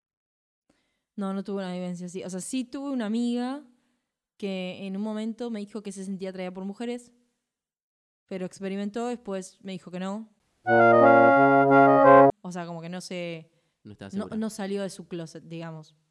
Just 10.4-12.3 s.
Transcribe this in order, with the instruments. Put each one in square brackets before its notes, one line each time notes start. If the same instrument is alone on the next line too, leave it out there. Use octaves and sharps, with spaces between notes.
[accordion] A#2 F#5
F5
D#5
C#4 F5
C#3
C#4 F5
D#5
C#3 C5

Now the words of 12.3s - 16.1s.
O sea, como que no se. No No, no salió de su closet, digamos.